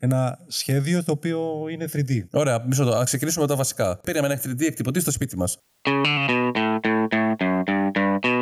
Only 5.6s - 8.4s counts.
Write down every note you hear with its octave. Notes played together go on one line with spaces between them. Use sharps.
C#3
D3
C#3
B2
A2
A2
A2
F#2
G2
G2
B2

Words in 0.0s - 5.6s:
Ένα σχέδιο το οποίο είναι 3D. Ωραία, μισό το. Α ξεκινήσουμε με τα βασικά. Πήραμε ένα 3D εκτυπωτή στο σπίτι μας.